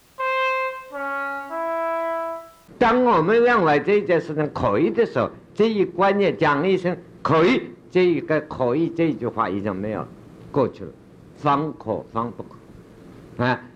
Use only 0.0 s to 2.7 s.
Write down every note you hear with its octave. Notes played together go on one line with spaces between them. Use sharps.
C5
C#4
E4